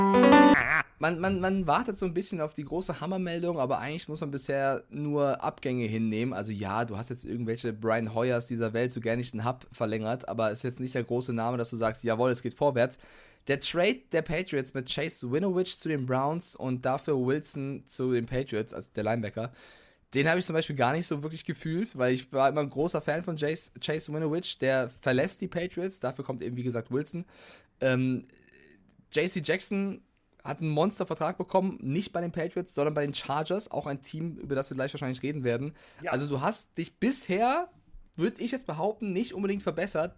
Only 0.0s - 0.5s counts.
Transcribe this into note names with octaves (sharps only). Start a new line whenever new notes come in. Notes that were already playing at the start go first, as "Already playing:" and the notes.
Already playing: G3
B3
C#4
D4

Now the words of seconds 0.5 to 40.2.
man, man, man wartet so ein bisschen auf die große Hammermeldung, aber eigentlich muss man bisher nur Abgänge hinnehmen. Also ja, du hast jetzt irgendwelche Brian Hoyers dieser Welt so gerne nicht einen Hub verlängert, aber ist jetzt nicht der große Name, dass du sagst, jawohl, es geht vorwärts. Der Trade der Patriots mit Chase Winovich zu den Browns und dafür Wilson zu den Patriots, also der Linebacker, den habe ich zum Beispiel gar nicht so wirklich gefühlt, weil ich war immer ein großer Fan von Chase, Chase Winovich. Der verlässt die Patriots, dafür kommt eben, wie gesagt, Wilson. Ähm, JC Jackson hat einen Monstervertrag bekommen, nicht bei den Patriots, sondern bei den Chargers, auch ein Team, über das wir gleich wahrscheinlich reden werden. Ja. Also du hast dich bisher, würde ich jetzt behaupten, nicht unbedingt verbessert.